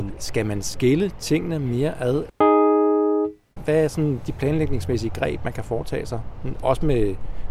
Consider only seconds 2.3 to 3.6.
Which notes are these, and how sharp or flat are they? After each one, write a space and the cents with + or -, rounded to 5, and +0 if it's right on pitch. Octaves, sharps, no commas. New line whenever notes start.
D#4 +0 G#4 +0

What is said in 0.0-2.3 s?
Mm. Skal man skille tingene mere ad?